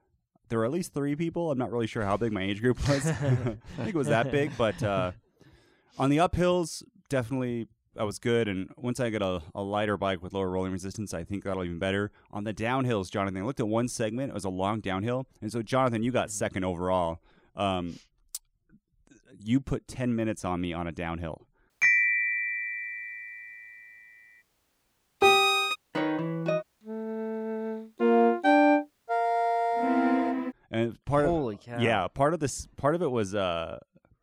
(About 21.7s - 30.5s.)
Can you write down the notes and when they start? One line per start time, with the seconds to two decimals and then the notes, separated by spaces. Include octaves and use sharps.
21.82 A#6 B6 D7
25.22 G4 D#6
25.95 D#3 D#4 B4 C#5
26.19 E3
26.46 F#4 D#5
26.83 A3
28.00 A#3 F4
28.45 D4 G5
29.09 A#4 F5
29.76 B3 C4 E4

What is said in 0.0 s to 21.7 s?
There were at least three people. I'm not really sure how big my age group was. I think it was that big, but uh, on the uphills, definitely I was good. And once I get a, a lighter bike with lower rolling resistance, I think that'll even better. On the downhills, Jonathan, I looked at one segment. It was a long downhill, and so Jonathan, you got second overall. Um, you put ten minutes on me on a downhill,